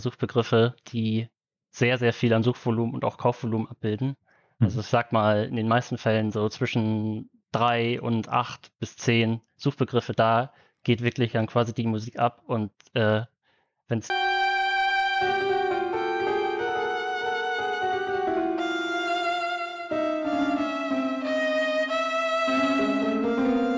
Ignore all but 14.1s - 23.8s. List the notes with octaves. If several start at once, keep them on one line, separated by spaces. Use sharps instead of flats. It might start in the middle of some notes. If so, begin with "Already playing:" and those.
Already playing: F#4 G5
F#4
G4
G4
F#4
F4
A4 G5
G4
G#4
A#4 F#5
A4
G#4
A4
A#4
A4
G#4
F#4
G4
G4
F#4
E4
F4
F5
D#4 E5
D4 F5
C#4
D4
C#4 E5
C4
D#5
E5
C4
C#4
G#3
A3
A#3 F5
C4
B3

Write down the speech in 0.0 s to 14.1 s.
Suchbegriffe, die sehr, sehr viel an Suchvolumen und auch Kaufvolumen abbilden. Mhm. Also ich sag mal, in den meisten Fällen so zwischen drei und acht bis zehn Suchbegriffe da, geht wirklich dann quasi die Musik ab und äh, wenn's